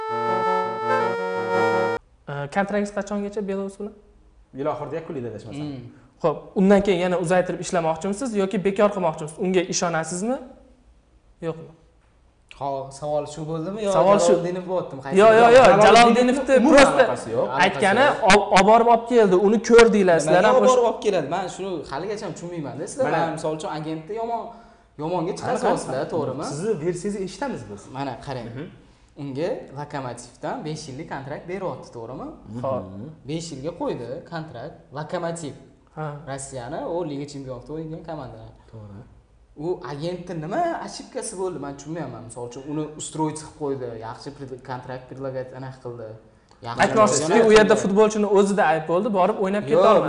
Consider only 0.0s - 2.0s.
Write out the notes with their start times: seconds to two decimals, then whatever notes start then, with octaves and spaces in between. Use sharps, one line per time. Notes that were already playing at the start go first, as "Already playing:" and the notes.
Already playing: A4
0.10 A#2
0.28 F#3
0.46 F#3
0.64 A#2
0.81 A#2
0.89 C5
0.99 F#3 A#4
1.18 F#3
1.36 A2
1.53 A2
1.71 F#3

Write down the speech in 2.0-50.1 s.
kontraktingiz qachongacha belarus bilan? Yil oxirida yakunlaydi adashmasam ho'p undan keyin yana uzaytirib ishlamoqchimisiz yoki bekor qilmoqchimisiz? Unga ishonasizmi? Yo'qmi savol shu bo'ldimi yo savol shu jaloliddinov bo'lyaptimi yo'q yo'q yo'q Jaloliddinovni jaloldinovni umuman просто yo'q. aytgani olib borib olib keldi uni ko'rdinglar sizlar ham olib borib olib keladi? Man shuni haligacha tushunmaymanda sizlar. Misol uchun agentni yomon yomonga chiqazyapsizlar to'g'rimi? Sizni versiyangizni eshitamiz biz. Mana qarang. Unga lokomotivdan besh yillik kontrakt beryapti to'g'rimi? Xo'p. besh yilga qo'ydi kontrakt. Lokomotiv. Rossiyani u liga chempionatida o'ynagan komandalar. To'g'ri u agentni nima ошибкасы bo'ldi? Man tushunmayapman. Misol uchun uni устроить qilib qo'ydi yaxshi kontrakt предлагать anaqa qildi. Yaxshi aytmoqchisizki u yerda futbolchini o'zida ayb bo'ldi borib o'ynab yo'q ketolmadi